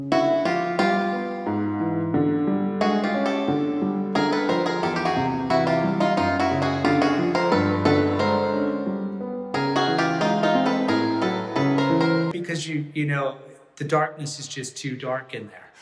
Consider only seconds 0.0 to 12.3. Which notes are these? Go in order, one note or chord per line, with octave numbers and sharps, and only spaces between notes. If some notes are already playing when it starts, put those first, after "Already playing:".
Already playing: C#3
D3 E4 F#4
F3 F4 G4
G3 F4 G4
B3
G#2
E3
D3
G3
G#3 F#4 G#4
F4 G4
C#4
G4 A4
D3
G3
D3 G#4 A#4
A4 B4
F3 A#4 C5
G#4 A#4
E2 G4 A4
G4
F#4 G#4
C3
E3 E4 F#4
F4 G4
G3
D#4 F4
F#2 D#4 F4
E4 F#4
C#3
F#4 G#4
D3 F4 G4
F#4 G#4
F3
A#4 C5
G2 A4 B4
D3 A4 B4
G#3 A#4 C5
C#4
G3
B3
C#3 G#4 A#4
F#4 G#4
E3
F4 G4
G#3 D#4 F4
D#4 F4
C4
A4 B4
A2 G#4 A#4
F#3 A4 B4
C#3 A4 B4
A#4 C5
E3
A#4 C5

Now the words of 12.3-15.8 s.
Because you you know the darkness is just too dark in there.